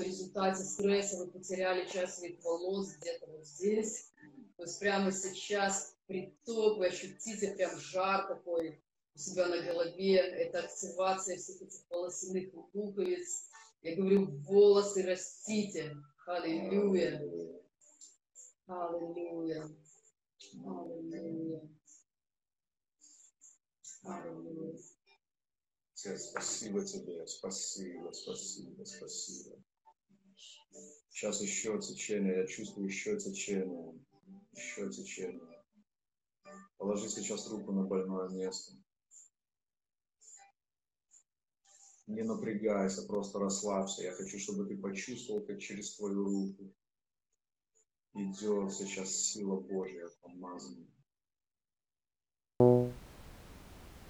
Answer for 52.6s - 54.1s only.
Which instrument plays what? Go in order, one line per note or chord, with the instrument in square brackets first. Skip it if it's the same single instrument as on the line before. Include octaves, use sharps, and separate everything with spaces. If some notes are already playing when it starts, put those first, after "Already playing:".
Already playing: [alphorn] B2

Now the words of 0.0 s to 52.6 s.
результате стресса вы потеряли часть своих волос где-то вот здесь. То есть прямо сейчас приток, вы ощутите прям жар такой у себя на голове. Это активация всех этих волосяных луковиц. Я говорю, волосы растите. Аллилуйя. Аллилуйя. Аллилуйя. Аллилуйя. Отец, спасибо тебе, спасибо, спасибо, спасибо. Сейчас еще течение, я чувствую еще течение, еще течение. Положи сейчас руку на больное место. Не напрягайся, просто расслабься. Я хочу, чтобы ты почувствовал, как через твою руку идет сейчас сила Божья помазания.